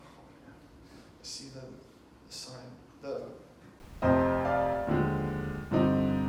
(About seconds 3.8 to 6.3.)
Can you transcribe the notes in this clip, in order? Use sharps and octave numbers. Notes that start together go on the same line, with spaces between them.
F1 F2 C3 C5 D#5
D5 F5
D#2 D3 F3 G#3
G2 D3 F3 C4 D#4